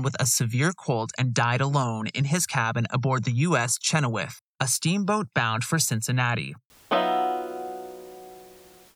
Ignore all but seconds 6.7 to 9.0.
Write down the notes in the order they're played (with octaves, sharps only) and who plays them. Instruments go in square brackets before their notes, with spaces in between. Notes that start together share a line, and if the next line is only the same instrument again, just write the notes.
[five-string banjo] F#3 B3 D#4 F4 E5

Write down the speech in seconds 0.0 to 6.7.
with a severe cold and died alone in his cabin aboard the U.S. Chenoweth, a steamboat bound for Cincinnati.